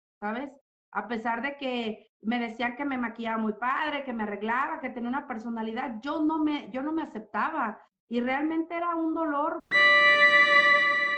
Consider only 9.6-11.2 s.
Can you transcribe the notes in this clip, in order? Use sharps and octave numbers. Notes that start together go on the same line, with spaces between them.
D5 B6